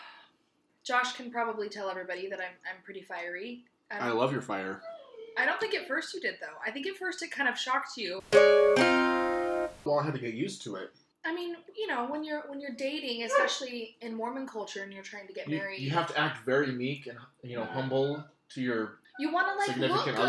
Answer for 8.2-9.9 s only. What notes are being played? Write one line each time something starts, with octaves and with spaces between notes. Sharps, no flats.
G#3 C#5 D5
C4 D#4 F4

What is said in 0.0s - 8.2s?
Josh can probably tell everybody that I'm I'm pretty fiery. Um, I love your fire. I don't think at first you did though. I think at first it kind of shocked you.